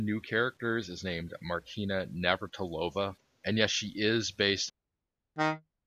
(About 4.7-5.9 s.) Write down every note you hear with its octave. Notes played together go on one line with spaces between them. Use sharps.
D#3